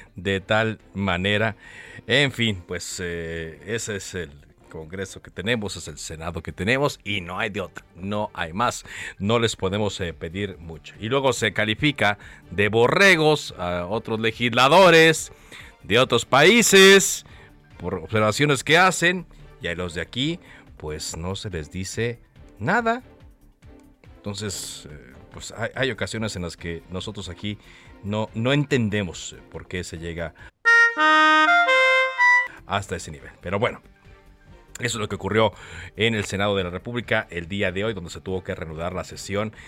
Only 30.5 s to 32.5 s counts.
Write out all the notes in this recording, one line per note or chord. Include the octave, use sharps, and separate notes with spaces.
A#4
D#4
F5
C5
B5